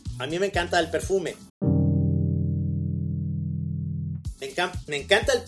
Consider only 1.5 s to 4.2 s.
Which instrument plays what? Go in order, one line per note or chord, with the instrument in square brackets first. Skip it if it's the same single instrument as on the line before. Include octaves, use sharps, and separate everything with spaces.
[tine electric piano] F#2 C3 D#3 G3